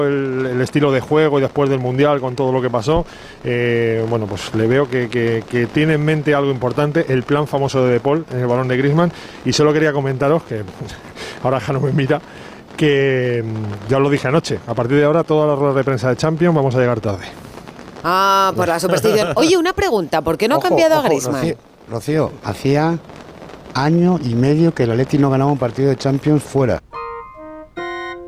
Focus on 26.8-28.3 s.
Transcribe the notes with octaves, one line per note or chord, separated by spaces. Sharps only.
A#4 D5 C6 D#6
D#4
F4 C5 F#5 C6 A#6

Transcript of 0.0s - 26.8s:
el, estilo de juego y después del Mundial con todo lo que pasó, eh, bueno, pues le veo que, que, tiene en mente algo importante, el plan famoso de De Paul en el balón de Grisman, y solo quería comentaros que ahora no me mira que mm, ya lo dije anoche, a partir de ahora todas las ruedas de prensa de Champions vamos a llegar tarde. Ah, por la superstición. Oye, una pregunta, ¿por qué no ha cambiado a Griezmann? Rocío, hacía año y medio que el Atleti no ganaba un partido de Champions fuera.